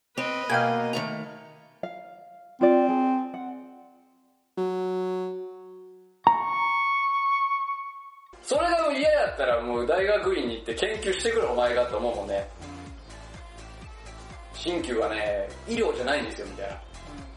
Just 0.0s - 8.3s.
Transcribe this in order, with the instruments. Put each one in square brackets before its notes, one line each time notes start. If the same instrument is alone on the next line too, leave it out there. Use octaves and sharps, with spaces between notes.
[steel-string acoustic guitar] C4 [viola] B4 D#5
[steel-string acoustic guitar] B2 [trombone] A#3 [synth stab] F5 G5 G#5
[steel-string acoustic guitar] D#3 A3 A#5
[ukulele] F5
[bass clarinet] C4 [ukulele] F4 D5
[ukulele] G#4
F#5
[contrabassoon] F#3
[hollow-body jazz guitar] A#5 [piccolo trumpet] C#6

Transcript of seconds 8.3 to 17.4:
それが嫌やったらもう大学院に行って研究してくれお前がと思うもんね。新旧はね、医療じゃないんですよみたい